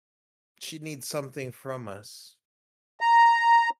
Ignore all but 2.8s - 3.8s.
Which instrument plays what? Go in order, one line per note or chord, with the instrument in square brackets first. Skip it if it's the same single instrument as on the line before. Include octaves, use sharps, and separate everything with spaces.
[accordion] A#5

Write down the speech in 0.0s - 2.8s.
she needs something from us,